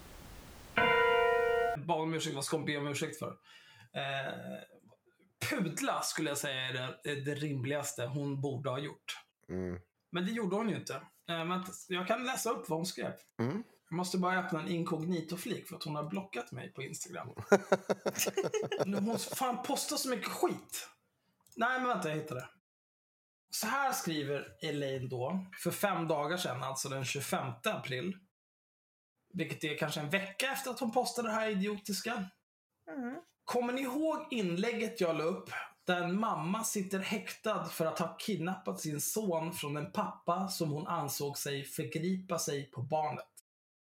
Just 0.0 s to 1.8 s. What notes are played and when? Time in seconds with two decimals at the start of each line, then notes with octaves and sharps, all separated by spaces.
0.77 A#4 B4 F5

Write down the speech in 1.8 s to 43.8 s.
bad om ursäkt, vad ska hon be om ursäkt för? Eh, pudla skulle jag säga är det, är det rimligaste hon borde ha gjort. Mm. Men det gjorde hon ju inte. Eh, vänta, jag kan läsa upp vad hon skrev. Mm. Jag måste bara öppna en inkognito-flik för att hon har blockat mig på Instagram. Nu, hon fan postar så mycket skit. Nej, men vänta, jag hittade. Så här skriver Elaine då, för fem dagar sedan, alltså den 25 april. Vilket är kanske en vecka efter att hon postade det här idiotiska. Mm. Kommer ni ihåg inlägget jag la upp? Där en mamma sitter häktad för att ha kidnappat sin son från en pappa som hon ansåg sig förgripa sig på barnet.